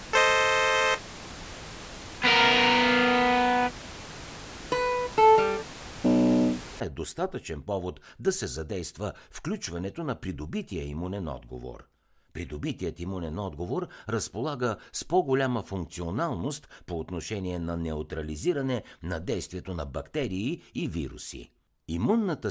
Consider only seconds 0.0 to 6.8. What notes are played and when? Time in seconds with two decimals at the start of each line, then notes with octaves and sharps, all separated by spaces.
0.13 A4 C5 D#5
2.24 B3 A#4
4.72 B4
5.18 A4
5.38 G3
6.04 B1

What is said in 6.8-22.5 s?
е достатъчен повод да се задейства включването на придобития имунен отговор– Придобитият имунен отговор разполага с по-голяма функционалност по отношение на неутрализиране на действието на бактерии и вируси. Имунната